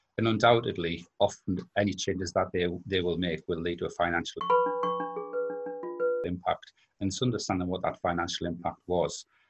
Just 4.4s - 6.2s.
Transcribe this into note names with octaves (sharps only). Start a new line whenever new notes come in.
C#6
B4 B5
D4
D4 C#6
D4
G#4
B4
D4
D4
F4
B4